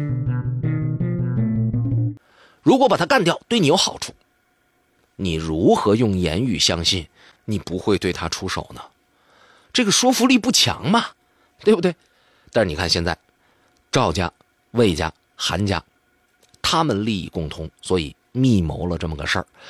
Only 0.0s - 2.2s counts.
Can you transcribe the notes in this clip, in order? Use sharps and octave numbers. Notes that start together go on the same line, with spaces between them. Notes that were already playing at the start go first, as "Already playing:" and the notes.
Already playing: D3
B2
B2
B2
B2 D#3
B2
B2 F3
B2
A#2 A3
A#2
A#2 B3
C#4
A#2
D4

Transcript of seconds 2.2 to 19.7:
如果把他干掉对你有好处，你如何用言语相信你不会对他出手呢？这个说服力不强嘛，对不对？但是你看现在，赵家、魏家、韩家，他们利益共通，所以密谋了这么个事儿，